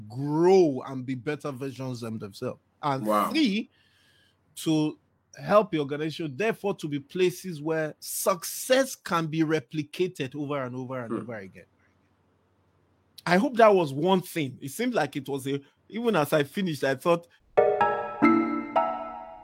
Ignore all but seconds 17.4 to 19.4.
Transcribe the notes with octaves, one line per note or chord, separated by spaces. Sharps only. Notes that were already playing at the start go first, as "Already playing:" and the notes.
G#4 A#4 D5 D#5 F#5
G#5 A#5 E6 G#6
A#3 D4 E4 E6 C7
E5 F#5 G#5 A#5 E6